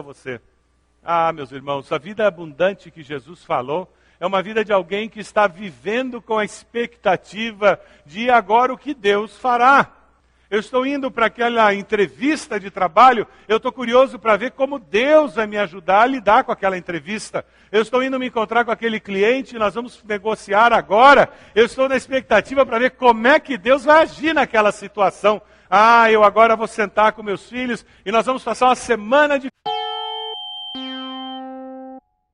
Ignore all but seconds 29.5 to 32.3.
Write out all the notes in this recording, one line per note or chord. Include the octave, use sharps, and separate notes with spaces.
A4 F#5 G#5 G7
C4